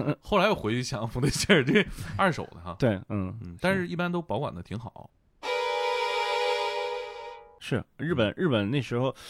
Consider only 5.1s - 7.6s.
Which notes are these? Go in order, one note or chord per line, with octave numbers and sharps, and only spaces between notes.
G#4 A#4 B4 D5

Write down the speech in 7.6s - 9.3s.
是日本，日本那时候